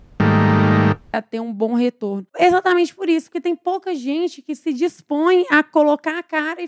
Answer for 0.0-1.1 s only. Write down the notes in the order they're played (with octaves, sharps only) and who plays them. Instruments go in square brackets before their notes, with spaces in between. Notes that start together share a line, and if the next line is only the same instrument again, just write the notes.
[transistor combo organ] G#2 D#3 G3 A3 A#3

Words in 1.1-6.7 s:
a ter um bom retorno. Exatamente por isso, porque tem pouca gente que se dispõe a colocar a cara e